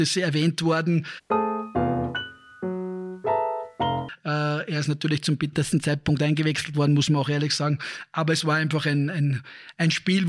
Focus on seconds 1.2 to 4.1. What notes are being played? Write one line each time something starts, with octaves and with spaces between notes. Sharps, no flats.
A3 G#4 C5 A5 D#6
F1 E2 F4 F5
F#6 F#7
F#3
G#4 A4 B4 E5 A5 A#5
F1 F5 A#5 G7